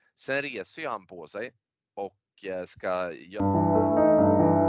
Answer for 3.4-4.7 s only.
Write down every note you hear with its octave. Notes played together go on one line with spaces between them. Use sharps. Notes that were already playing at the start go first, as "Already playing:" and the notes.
Already playing: G2
E3
A3
D#4
G2
E3